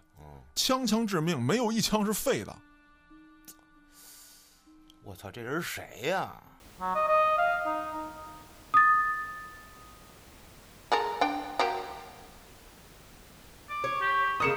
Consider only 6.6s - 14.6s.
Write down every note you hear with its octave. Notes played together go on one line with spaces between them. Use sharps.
F#3
D#5
D#5
F5
D#4
D#6 A6
G#3 A4 A#4
D4 G5
F#3 A#3 G4
D6
C#5
G4
C#3 A#3 D#5 D#6 C#7 E7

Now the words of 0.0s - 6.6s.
嗯，枪枪致命，没有一枪是废的。我操，这人谁呀、